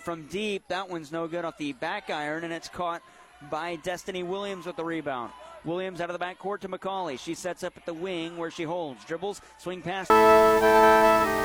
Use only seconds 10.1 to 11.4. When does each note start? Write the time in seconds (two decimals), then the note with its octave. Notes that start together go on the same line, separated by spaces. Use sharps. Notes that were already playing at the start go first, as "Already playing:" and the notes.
Already playing: A3 E4 A4 E5
10.60 A3 E4 A4 G5
10.74 A5
10.82 G5
11.03 E5
11.20 E5
11.23 A3 D#4 G4 D#5